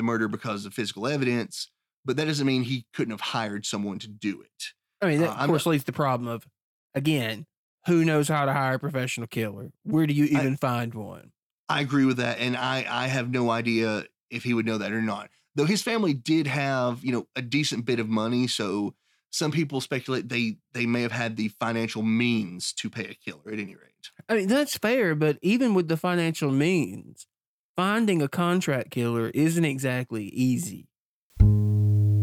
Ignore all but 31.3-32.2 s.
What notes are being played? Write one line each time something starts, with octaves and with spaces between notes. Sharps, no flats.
G#2